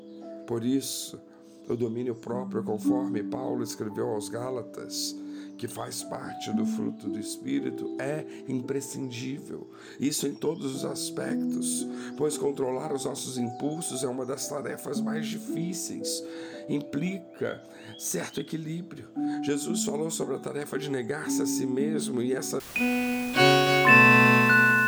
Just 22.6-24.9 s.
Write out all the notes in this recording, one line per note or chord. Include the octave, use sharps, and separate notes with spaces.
B3 D#7
C#3 F#4 C#5
B2 A3 C6 A6 E7
F#6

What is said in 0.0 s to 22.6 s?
Por isso, o domínio próprio, conforme Paulo escreveu aos Gálatas, que faz parte do fruto do Espírito, é imprescindível. Isso em todos os aspectos, pois controlar os nossos impulsos é uma das tarefas mais difíceis. Implica certo equilíbrio. Jesus falou sobre a tarefa de negar-se a si mesmo, e essa